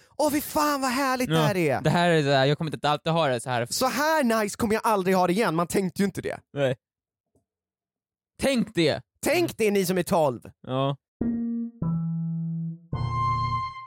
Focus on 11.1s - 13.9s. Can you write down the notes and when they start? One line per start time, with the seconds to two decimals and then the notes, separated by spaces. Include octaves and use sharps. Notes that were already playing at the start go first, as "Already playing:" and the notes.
11.21 A#3
11.82 E3
12.93 E1 A#2 D3 C6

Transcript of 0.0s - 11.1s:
åh fy fan vad härligt det här är! Det här är så här, jag kommer inte alltid ha det så här. Så här nice kommer jag aldrig ha det igen, man tänkte ju inte det. Nej. Tänk det! Tänk det ni som är 12! Ja.